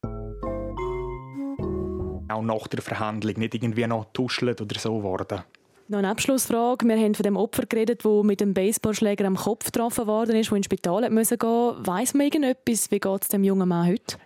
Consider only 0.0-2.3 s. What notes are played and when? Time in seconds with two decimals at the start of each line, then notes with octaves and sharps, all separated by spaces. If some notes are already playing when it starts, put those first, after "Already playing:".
0.03 G1 A2 G#4
0.43 G2 A#3 E4 C5 E5
0.77 C3 F#4 A#5 C6 C7
1.34 C#4
1.59 D1 D#2 C#3 G3 E4 F#4
1.99 G1 F#2 D#3